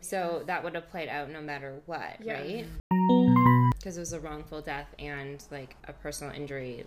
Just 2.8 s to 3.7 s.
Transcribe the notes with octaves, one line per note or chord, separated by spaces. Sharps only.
F#3 A#5
B3
B2
C6
B2 B5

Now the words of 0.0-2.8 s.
so that would have played out no matter what, Yeah. right? Mm-hmm.